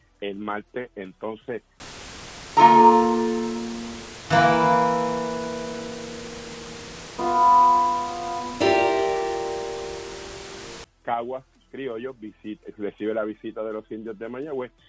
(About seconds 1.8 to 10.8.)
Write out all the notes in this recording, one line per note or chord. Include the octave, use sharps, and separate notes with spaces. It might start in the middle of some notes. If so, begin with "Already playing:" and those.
A#3 F4 A4 A#5
E3 A#3 E4
B3 F4
F4 G4 A#4 D5 E5